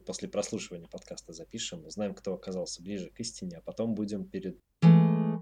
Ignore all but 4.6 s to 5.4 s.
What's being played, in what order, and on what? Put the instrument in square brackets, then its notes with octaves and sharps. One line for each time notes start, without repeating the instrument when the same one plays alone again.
[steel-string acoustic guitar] E3 G#3 A3